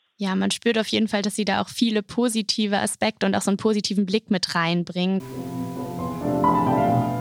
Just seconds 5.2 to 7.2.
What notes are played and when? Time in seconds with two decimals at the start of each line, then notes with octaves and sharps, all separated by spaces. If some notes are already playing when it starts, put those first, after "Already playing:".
Already playing: C3 B5
5.32 F3 B3
5.53 C3
5.76 F3 B3
5.98 E2 C6
6.21 C3 F3 A3 D4
6.44 E2 B5
6.55 A5
6.66 C3 F3 A3 D4 G5
6.72 E5
6.77 F5
6.89 B2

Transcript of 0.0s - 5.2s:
Ja, man spürt auf jeden Fall, dass Sie da auch viele positive Aspekte und auch so einen positiven Blick mit reinbringen.